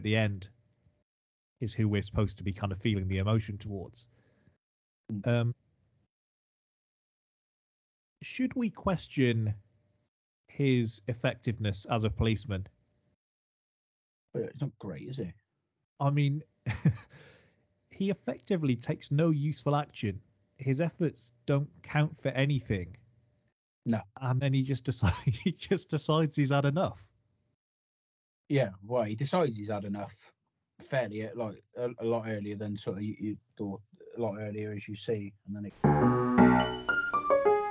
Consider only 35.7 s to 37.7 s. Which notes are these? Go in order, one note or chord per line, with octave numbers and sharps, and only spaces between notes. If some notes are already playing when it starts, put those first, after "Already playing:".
D2
B2
B1
F#7
F6
D6
C#5
G#4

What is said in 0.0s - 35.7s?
the end is who we're supposed to be kind of feeling the emotion towards. Um, should we question his effectiveness as a policeman? It's not great, is it? I mean, he effectively takes no useful action. His efforts don't count for anything. No. And then he just decides he just decides he's had enough. Yeah, well, he decides he's had enough fairly uh, like a, a lot earlier than sort of you, you a lot earlier as you see, and then it